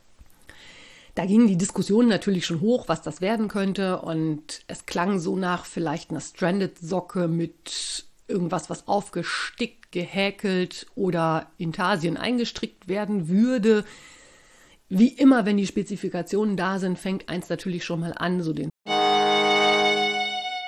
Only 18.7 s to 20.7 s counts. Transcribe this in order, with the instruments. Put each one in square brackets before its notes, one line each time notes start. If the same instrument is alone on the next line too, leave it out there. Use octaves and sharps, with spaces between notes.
[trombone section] D#3 G#3 [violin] F#5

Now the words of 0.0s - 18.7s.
Da gingen die Diskussionen natürlich schon hoch, was das werden könnte. Und es klang so nach vielleicht einer Stranded-Socke mit irgendwas, was aufgestickt, gehäkelt oder Intarsien eingestrickt werden würde. Wie immer, wenn die Spezifikationen da sind, fängt eins natürlich schon mal an, so den